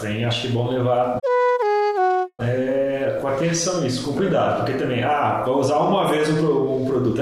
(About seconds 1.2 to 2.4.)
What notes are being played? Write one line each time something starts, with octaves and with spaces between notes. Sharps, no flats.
C#5
B4
B4
G#4
G#4
F#4